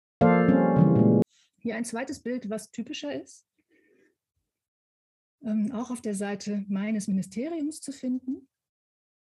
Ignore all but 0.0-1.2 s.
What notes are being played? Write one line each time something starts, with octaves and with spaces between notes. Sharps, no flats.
F3 A#3 A4 C5 D5 F5
G3 C4 C#4
C#3 E3 G3
A#2 G#3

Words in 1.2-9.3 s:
Hier ein zweites Bild, was typischer ist ähm, auch auf der Seite meines Ministeriums zu finden.